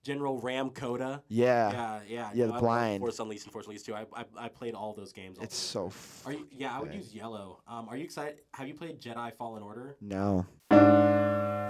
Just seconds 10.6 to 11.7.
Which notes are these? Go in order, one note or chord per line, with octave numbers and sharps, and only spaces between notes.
G#2 D4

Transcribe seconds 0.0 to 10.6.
General Rahm Kota. Yeah, Yeah, yeah, Yeah, no, the I blind. Force Unleashed and Force Unleashed too. I, I, I played all those games. all it's so. Are you? Yeah, I would good. use yellow. Um, are you excited? Have you played Jedi Fallen Order, No.